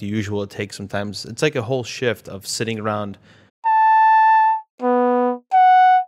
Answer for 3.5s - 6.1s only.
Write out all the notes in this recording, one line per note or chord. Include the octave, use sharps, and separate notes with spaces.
A5
B3
F#5